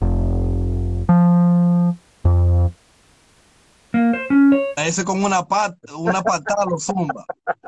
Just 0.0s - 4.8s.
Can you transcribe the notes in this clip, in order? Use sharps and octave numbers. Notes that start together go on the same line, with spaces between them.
F1
F3
F2
A#3
C5
C#4
C#5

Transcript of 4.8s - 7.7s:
ese con una pata, una patada lo zumba.